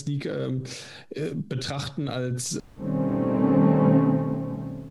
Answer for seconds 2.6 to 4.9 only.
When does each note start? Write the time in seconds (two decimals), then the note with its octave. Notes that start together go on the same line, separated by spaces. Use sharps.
2.78 B2 D#3 G3 A3 C4 C#4